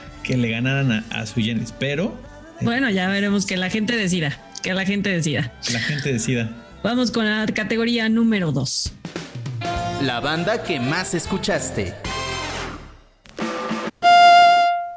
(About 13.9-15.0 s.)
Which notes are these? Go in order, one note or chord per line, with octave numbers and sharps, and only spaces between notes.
F5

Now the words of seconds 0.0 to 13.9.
que le ganaran a, a su Genesis, pero. Eh, bueno, ya veremos que la gente decida. Que la gente decida. La gente decida. Vamos con la categoría número 2. La banda que más escuchaste.